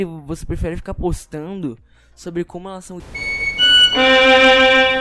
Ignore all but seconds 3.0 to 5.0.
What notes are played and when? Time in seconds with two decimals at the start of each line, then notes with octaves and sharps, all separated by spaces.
3.16 C#7
3.59 F#6
3.96 C4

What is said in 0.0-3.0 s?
você prefere ficar postando sobre como elas são